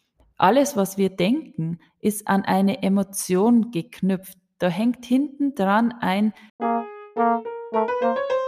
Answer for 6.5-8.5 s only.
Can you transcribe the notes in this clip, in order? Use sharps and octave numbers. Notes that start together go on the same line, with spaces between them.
A#3 G#4
A#3 A4
A#4
A3 A#4
B4
A#3 C5
C#5
C5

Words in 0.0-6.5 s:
alles, was wir denken, ist an eine Emotion geknüpft. Da hängt hinten dran ein